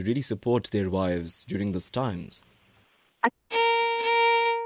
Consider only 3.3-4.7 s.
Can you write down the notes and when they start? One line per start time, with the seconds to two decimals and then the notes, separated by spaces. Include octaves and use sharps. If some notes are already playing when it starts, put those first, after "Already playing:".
3.51 A#4
4.02 A#4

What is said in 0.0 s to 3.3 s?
really support their wives during these times? I